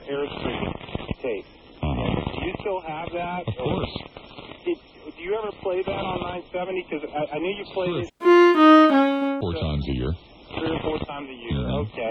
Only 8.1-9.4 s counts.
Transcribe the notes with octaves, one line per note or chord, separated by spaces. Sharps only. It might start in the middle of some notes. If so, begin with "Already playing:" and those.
F4
D#4
C#4